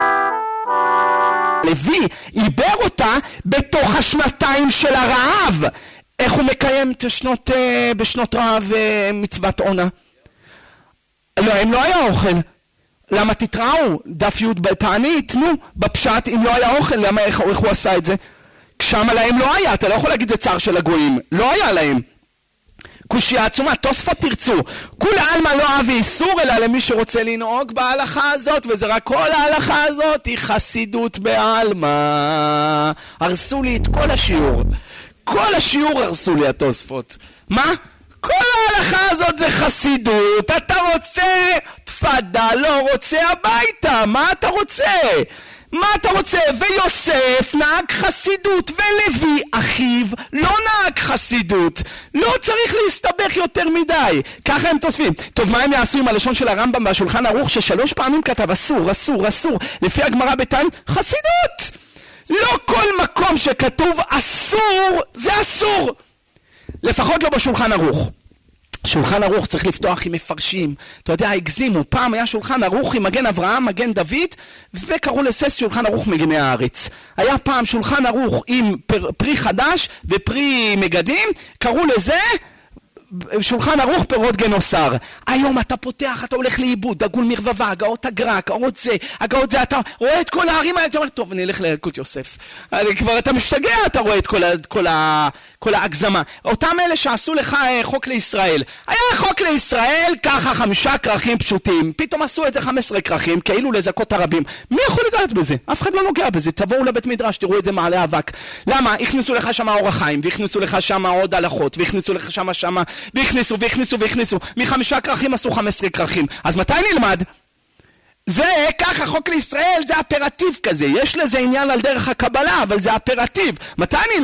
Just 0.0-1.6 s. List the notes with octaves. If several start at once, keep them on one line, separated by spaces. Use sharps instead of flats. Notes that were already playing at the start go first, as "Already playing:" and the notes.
Already playing: B3 E4 G4
A4
G3 D4 F#4 B4